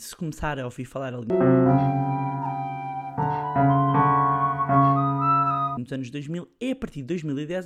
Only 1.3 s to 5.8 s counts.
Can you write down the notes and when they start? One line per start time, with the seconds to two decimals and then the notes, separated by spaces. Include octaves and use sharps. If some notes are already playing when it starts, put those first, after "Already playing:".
Already playing: F3 F#3 E5
1.41 C3
1.66 C#3 G5
2.41 A#5
2.46 G5
3.17 D3 A#5
3.43 B5
3.56 C#3
3.69 C6
3.94 D3 C#6
4.69 C#3 C#6
4.95 D#6
5.20 E6
5.46 E6
5.50 D#6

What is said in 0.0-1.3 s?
se começar a ouvir falar ali